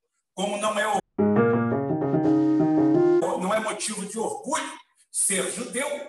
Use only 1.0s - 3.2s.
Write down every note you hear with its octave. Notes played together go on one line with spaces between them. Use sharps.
G#2 G#3
A#2 A#3
A#2 A#3
C#3
D#3
C#3
D#3
C#3 D#4
D#3
C#3
D#3 F4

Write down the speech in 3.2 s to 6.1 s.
não é motivo de orgulho ser judeu,